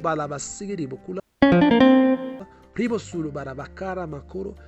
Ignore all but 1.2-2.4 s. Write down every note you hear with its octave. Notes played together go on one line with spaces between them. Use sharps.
C#4
F3
D4
A#3
C4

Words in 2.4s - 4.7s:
Privo sulu barabakara makoro.